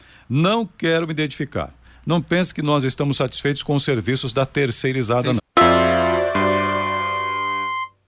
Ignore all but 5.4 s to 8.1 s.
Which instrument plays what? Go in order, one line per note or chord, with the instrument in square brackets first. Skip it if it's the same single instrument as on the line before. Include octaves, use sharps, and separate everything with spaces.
[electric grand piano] F2 F4 [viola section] F#4 C5 D5 [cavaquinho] E5
[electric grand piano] G2 [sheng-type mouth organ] C6